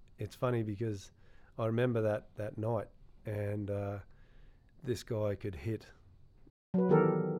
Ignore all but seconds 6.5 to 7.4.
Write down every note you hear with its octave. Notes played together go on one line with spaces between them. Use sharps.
F#3 B4
D#3 E3 B3 G4 A4 A#4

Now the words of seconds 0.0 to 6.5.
it's funny because I remember that that night, and uh, this guy could hit